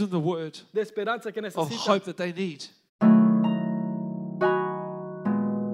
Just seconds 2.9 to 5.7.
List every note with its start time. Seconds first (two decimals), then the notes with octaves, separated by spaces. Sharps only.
3.01 D#3 F#3 A3 D#4 E4
3.44 A#5
4.41 F#4 D#5 F#5 G#5 A#5 B5
5.25 A#2 G#3 B3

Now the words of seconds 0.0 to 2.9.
them the word de esperanza que of hope that they need.